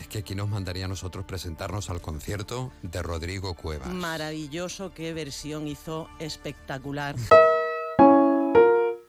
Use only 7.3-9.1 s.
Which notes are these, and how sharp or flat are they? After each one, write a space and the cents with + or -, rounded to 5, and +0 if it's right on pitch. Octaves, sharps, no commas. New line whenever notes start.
A#4 +30 E5 -45
C#4 +0 E4 +0 G#5 +0
F4 +25 A#4 +0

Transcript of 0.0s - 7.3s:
es que aquí nos mandaría a nosotros presentarnos al concierto de Rodrigo Cuevas. Maravilloso, qué versión hizo espectacular.